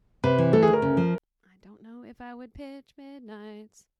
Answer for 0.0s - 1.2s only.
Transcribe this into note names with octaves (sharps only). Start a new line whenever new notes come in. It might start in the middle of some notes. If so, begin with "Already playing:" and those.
C3 B4
E3
A3 A4
G#4
D2
A#4
C#3
F3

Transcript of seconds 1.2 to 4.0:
I don't know if I would pitch Midnights.